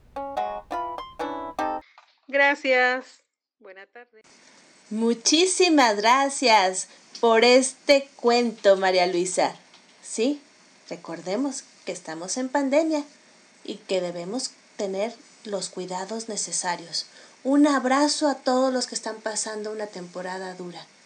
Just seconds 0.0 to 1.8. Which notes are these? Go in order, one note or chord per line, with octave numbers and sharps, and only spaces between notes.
C#4
F#3 G#3 F#4
E3 F4 B5
C6
E3 C#4 D4 E4
C4 D#4 G4 A4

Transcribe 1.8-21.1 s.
Gracias. Buena tarde. Muchísimas gracias por este cuento, María Luisa. Sí, recordemos que estamos en pandemia y que debemos tener los cuidados necesarios. Un abrazo a todos los que están pasando una temporada dura.